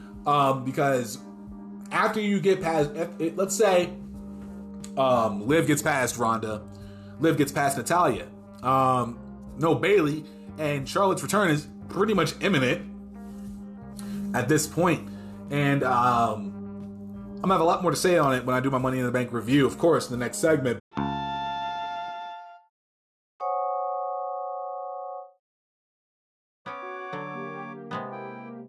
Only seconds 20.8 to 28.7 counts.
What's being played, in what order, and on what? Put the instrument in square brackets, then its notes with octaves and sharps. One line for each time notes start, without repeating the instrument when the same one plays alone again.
[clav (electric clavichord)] C#2 [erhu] F5 [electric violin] A5
[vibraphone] C5 C#5 F#5 G#5 C#6 D#6
[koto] B3 C#4 [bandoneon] C#5 D6
[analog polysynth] F#4 F#5
[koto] D3 F#3 [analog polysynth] A4
[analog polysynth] A#3 G4
[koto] C3 G#3 B3
[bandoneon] E4 G5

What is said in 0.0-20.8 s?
um, because after you get past, let's say, um, Liv gets past Ronda, Liv gets past Natalya, um, no Bayley, and Charlotte's return is pretty much imminent at this point, and um, I'm gonna have a lot more to say on it when I do my Money in the Bank review, of course, in the next segment.